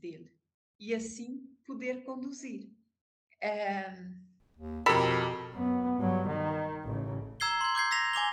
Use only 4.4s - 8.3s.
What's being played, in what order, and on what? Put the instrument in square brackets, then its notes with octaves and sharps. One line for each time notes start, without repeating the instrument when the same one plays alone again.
[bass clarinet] D#2
[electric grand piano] F2 G4 A#4 [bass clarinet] B2 [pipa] A4 B5
[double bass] F#2 B3
G2 F#3
D#3
A1 C#3
[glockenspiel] A#5 E6 G#6 C7 G7
C6 G#6
D6 G6 G#6 C7
E6 A#6 B6 F7
G#5 D6 F7 G7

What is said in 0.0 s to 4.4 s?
dele e assim poder conduzir. É,